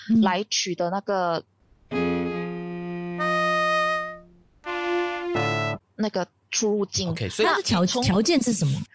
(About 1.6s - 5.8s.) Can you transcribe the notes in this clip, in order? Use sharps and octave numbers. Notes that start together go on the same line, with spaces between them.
F2 G#4
F3
D#5
D4 F4
A2 D3 E5